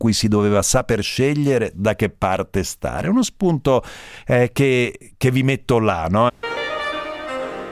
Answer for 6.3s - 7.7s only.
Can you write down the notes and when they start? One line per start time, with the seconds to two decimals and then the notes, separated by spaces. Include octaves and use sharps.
6.42 D2 C3 D#3 A#4
6.55 D5
6.66 D#5
6.78 D5
6.90 F2 D3 D#4
7.03 D#4
7.15 D#4
7.27 C4
7.38 F2 C3 D#3 G#3
7.50 G3